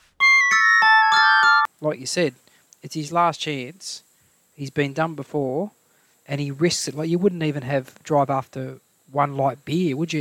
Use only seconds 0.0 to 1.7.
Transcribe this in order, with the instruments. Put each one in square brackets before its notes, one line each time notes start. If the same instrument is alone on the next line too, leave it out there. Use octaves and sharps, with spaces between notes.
[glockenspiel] C#6 [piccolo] C7
[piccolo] B6
[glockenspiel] E6 A6 C#7
[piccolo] A#6
[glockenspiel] A5 [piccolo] A6
[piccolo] G#6
[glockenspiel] D6 F6 A6
[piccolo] G6
[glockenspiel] D6 [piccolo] F6